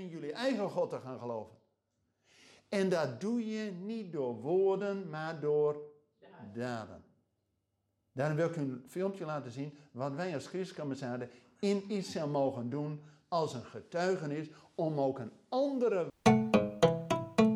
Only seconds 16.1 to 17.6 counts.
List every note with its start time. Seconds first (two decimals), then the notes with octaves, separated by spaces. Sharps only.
16.26 A3 F#5 A5
16.54 G#2
16.83 E3
17.11 E4
17.39 A3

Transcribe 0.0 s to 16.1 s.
in jullie eigen God te gaan geloven? En dat doe je niet door woorden, maar door daden. Daarom wil ik een filmpje laten zien wat wij als christelijke in Israël mogen doen als een getuigenis om ook een andere